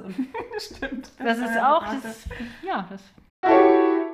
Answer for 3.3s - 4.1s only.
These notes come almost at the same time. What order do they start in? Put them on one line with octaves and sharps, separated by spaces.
F#4 E4 A4 C#5 G4